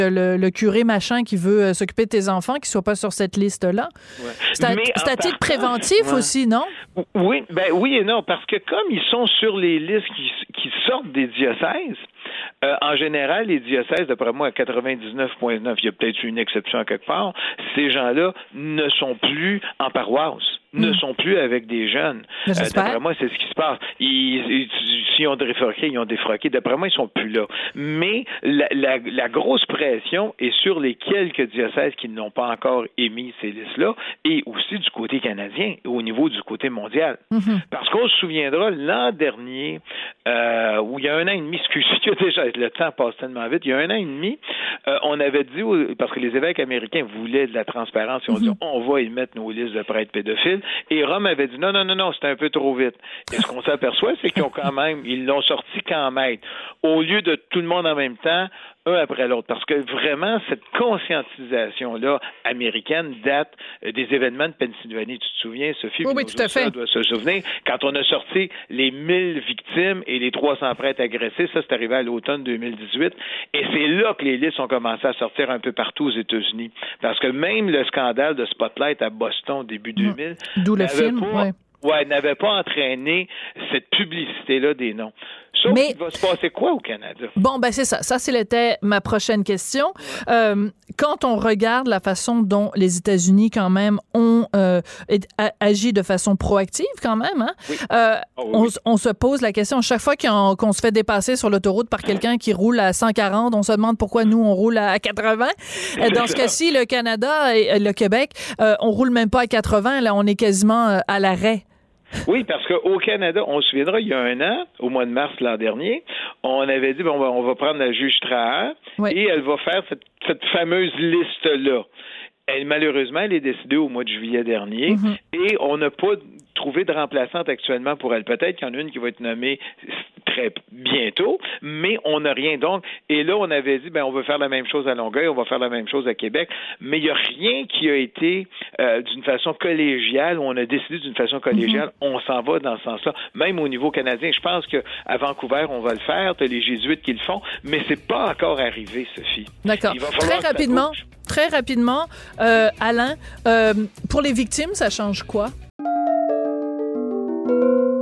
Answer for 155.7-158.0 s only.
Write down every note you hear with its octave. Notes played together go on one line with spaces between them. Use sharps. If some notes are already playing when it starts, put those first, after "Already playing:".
D4
F5
D4
E5
D4
A4 D5
D4
D4
A4
B3
G4
E4
B3 B4
B3 C5
B3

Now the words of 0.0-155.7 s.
le, le, curé machin qui veut euh, s'occuper de tes enfants, qui soit pas sur cette liste-là. Ouais. C'est à, titre préventif aussi, non? Oui, ben oui et non, parce que comme ils sont sur les listes qui, qui sortent des diocèses, euh, en général, les diocèses, d'après moi, à 99,9, il y a peut-être une exception à quelque part, ces gens-là ne sont plus en paroisse ne hmm. sont plus avec des jeunes. Euh, d'après moi, c'est ce qui se passe. Ils, s'ils ont défroqué, ils ont défroqué. D'après moi, ils sont plus là. Mais la, la, la, grosse pression est sur les quelques diocèses qui n'ont pas encore émis ces listes-là et aussi du côté canadien, au niveau du côté mondial. Hmm. Parce qu'on se souviendra, l'an dernier, euh, où il y a un an et demi, excusez-moi, déjà, le temps passe tellement vite, il y a un an et demi, euh, on avait dit, parce que les évêques américains voulaient de la transparence, ils ont dit, mhm. on va y mettre nos listes de prêtres pédophiles, et Rome avait dit, non, non, non, non, c'était un peu trop vite. Et ce qu'on s'aperçoit, c'est qu'ils ont quand même, ils l'ont sorti quand même. Au lieu de tout le monde en même temps, un après l'autre. Parce que vraiment, cette conscientisation-là américaine date euh, des événements de Pennsylvanie. Tu te souviens, Sophie? Oui, oui tout à fait. doit se souvenir. Quand on a sorti les 1000 victimes et les 300 prêtres agressés, ça, c'est arrivé à l'automne 2018. Et c'est là que les listes ont commencé à sortir un peu partout aux États-Unis. Parce que même le scandale de Spotlight à Boston début 2000. Mmh. D'où le film, ouais. Ouais, n'avait pas entraîné cette publicité-là des noms. Sauf Mais, il va se passer quoi au Canada? Bon, ben c'est ça. Ça, c'était ma prochaine question. Euh, quand on regarde la façon dont les États-Unis, quand même, ont euh, agi de façon proactive, quand même, hein? euh, ah on, on, se pose la question, chaque fois qu'on se fait dépasser sur l'autoroute par quelqu'un qui roule à 140, on se demande pourquoi nous, on roule à 80. Dans ce cas-ci, le Canada et le Québec, on roule même pas à 80. Là, on est quasiment à l'arrêt. Oui, parce qu'au Canada, on se souviendra, il y a un an, au mois de mars l'an dernier, on avait dit, bon, on va prendre la juge Traher et elle va faire cette, cette fameuse liste-là. Elle, malheureusement, elle est décidée au mois de juillet dernier mm-hmm. et on n'a pas trouvé de remplaçante actuellement pour elle. Peut-être qu'il y en a une qui va être nommée très bientôt, mais on n'a rien. Donc, et là, on avait dit, ben, on veut faire la même chose à Longueuil, on va faire la même chose à Québec, mais il n'y a rien qui a été euh, d'une façon collégiale, où on a décidé d'une façon collégiale, mhm. on s'en va dans ce sens-là. Même au niveau canadien, je pense qu'à Vancouver, on va le faire, tu les jésuites qui le font, mais c'est pas encore arrivé, Sophie. D'accord. Très rapidement, très rapidement, euh, Alain, euh, pour les victimes, ça change quoi?